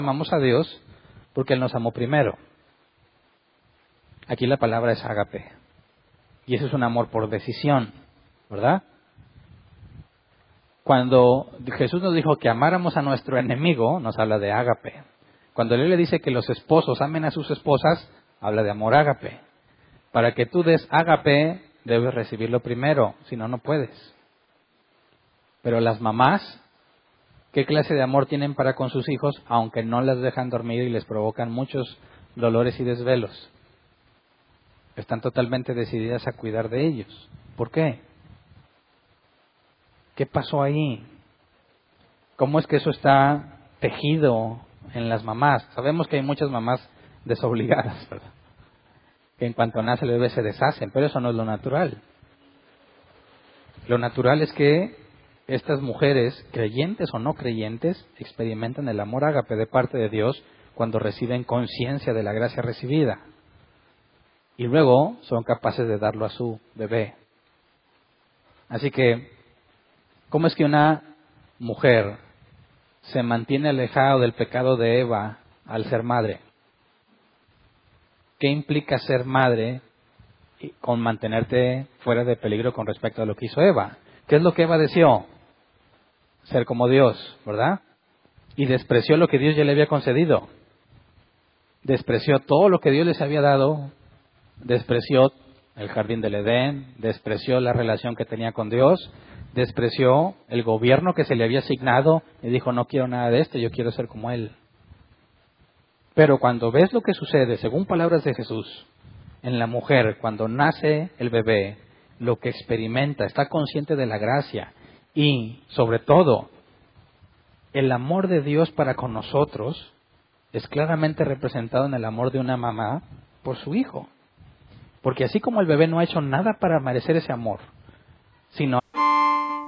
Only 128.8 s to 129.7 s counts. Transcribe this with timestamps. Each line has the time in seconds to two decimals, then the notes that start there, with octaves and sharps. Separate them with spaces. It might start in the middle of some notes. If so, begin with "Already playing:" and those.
128.94 D4 C6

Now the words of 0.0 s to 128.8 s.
amamos a Dios porque Él nos amó primero. Aquí la palabra es ágape. Y eso es un amor por decisión, ¿verdad? Cuando Jesús nos dijo que amáramos a nuestro enemigo, nos habla de ágape. Cuando Él le dice que los esposos amen a sus esposas, habla de amor ágape. Para que tú des ágape, debes recibirlo primero, si no, no puedes. Pero las mamás, ¿qué clase de amor tienen para con sus hijos, aunque no las dejan dormir y les provocan muchos dolores y desvelos? Están totalmente decididas a cuidar de ellos. ¿Por qué? ¿Qué pasó ahí? ¿Cómo es que eso está tejido en las mamás? Sabemos que hay muchas mamás desobligadas, ¿verdad? que en cuanto nace el bebé se deshacen, pero eso no es lo natural. Lo natural es que estas mujeres, creyentes o no creyentes, experimentan el amor ágape de parte de Dios cuando reciben conciencia de la gracia recibida. Y luego son capaces de darlo a su bebé. Así que, ¿cómo es que una mujer se mantiene alejada del pecado de Eva al ser madre? ¿Qué implica ser madre con mantenerte fuera de peligro con respecto a lo que hizo Eva? ¿Qué es lo que Eva deseó? Ser como Dios, ¿verdad? Y despreció lo que Dios ya le había concedido. Despreció todo lo que Dios les había dado. Despreció el jardín del Edén. Despreció la relación que tenía con Dios. Despreció el gobierno que se le había asignado y dijo, no quiero nada de esto, yo quiero ser como Él. Pero cuando ves lo que sucede, según palabras de Jesús, en la mujer, cuando nace el bebé, lo que experimenta, está consciente de la gracia y, sobre todo, el amor de Dios para con nosotros es claramente representado en el amor de una mamá por su hijo. Porque así como el bebé no ha hecho nada para merecer ese amor, sino